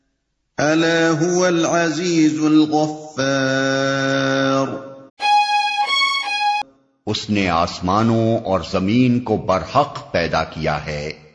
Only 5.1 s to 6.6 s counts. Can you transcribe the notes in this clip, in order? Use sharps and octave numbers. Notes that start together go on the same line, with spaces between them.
G#5
C#6
G#5